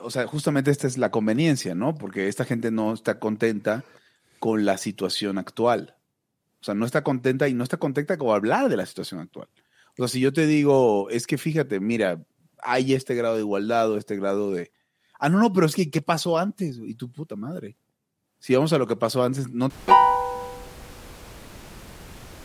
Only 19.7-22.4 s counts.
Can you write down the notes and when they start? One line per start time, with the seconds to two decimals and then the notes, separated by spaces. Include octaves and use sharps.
19.88 B4 G5 A#5 B5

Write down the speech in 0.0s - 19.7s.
o sea, justamente esta es la conveniencia, ¿no? Porque esta gente no está contenta con la situación actual. O sea, no está contenta y no está contenta con hablar de la situación actual. O sea, si yo te digo, es que fíjate, mira, hay este grado de igualdad o este grado de... Ah, no, no, pero es que, ¿qué pasó antes? Y tu puta madre. Si vamos a lo que pasó antes, no